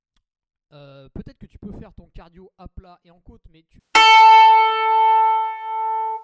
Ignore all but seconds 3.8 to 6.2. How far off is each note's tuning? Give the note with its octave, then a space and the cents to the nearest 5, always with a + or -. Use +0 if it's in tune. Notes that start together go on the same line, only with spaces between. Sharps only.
A4 +10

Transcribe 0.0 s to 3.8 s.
Euh, peut-être que tu peux faire ton cardio à plat et en côte, mais tu